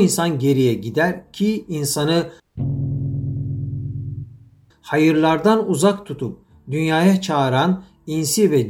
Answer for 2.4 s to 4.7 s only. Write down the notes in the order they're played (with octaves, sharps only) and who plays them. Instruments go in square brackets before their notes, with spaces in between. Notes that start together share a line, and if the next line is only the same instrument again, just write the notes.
[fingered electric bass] G1 A#2 C#3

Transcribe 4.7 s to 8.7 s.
hayırlardan uzak tutup dünyaya çağıran insi ve